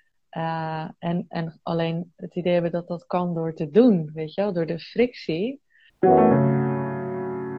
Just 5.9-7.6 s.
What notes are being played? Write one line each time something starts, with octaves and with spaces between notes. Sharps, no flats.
F#2 E3 F#3 B3 F#4
A3
C#3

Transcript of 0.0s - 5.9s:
Uh, en, en alleen het idee hebben dat dat kan door te doen, weet je wel, door de frictie.